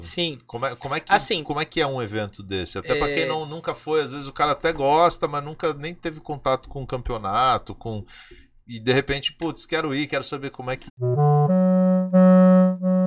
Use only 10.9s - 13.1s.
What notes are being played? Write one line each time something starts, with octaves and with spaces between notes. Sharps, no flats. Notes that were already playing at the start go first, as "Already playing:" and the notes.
B2
D3
F#3
F#3
F#3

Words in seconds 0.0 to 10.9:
Sim. Como é, como, é que, Assim, como é que é um evento desse? Até pra é- quem não, nunca foi, às vezes o cara até gosta, mas nunca nem teve contato com o campeonato, com. E de repente, putz, quero ir, quero saber como é que.